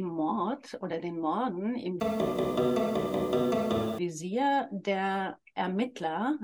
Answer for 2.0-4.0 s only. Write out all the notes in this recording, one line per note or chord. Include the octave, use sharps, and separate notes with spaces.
A3
B1
B1
B2
A3
B1
B1
B2
A3
A2